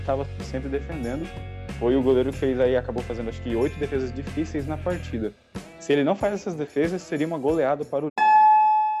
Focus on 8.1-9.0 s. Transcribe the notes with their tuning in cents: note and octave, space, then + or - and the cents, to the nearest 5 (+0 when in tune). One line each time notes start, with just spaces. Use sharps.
A5 -40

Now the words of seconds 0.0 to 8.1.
estava sempre defendendo. Foi o goleiro que fez aí, acabou fazendo acho que oito defesas difíceis na partida. Se ele não faz essas defesas, seria uma goleada para o